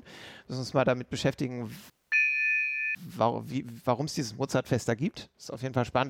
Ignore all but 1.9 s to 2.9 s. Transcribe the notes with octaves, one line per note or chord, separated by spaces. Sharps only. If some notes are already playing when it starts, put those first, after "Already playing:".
A6 D7 D#7